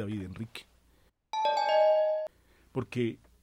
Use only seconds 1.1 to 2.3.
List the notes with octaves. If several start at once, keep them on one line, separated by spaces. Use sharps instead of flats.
A5
D5
G#5
D#5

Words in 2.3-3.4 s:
porque